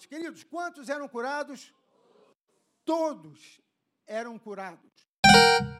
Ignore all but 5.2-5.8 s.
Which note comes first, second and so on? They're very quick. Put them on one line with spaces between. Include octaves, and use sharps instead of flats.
G5 F#5 A#4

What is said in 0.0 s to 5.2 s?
Queridos, quantos eram curados? Todos eram curados.